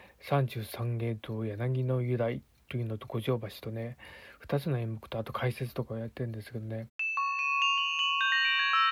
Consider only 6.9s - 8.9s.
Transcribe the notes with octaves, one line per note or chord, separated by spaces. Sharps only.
E7
C#6
D#7
F7
F#7
F#7
G6
A#6
D7
G#6
E6